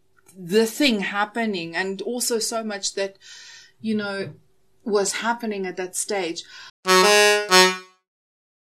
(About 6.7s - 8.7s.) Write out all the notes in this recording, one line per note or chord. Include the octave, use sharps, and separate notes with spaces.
F#3
G#3
F#3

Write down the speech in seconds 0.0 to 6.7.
the thing happening and also so much that, you know, was happening at that stage,